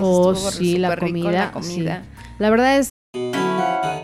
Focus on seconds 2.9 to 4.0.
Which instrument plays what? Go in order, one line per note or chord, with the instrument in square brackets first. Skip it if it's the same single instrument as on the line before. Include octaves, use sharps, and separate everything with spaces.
[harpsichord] B2
[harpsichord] D3 F#3 B3 [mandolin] C#4 E4
[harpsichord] F3 [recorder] F#5
[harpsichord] D#2 D3 D#3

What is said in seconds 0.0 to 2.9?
Oh, estuvo sí, la súper rico, comida, la comida. La verdad es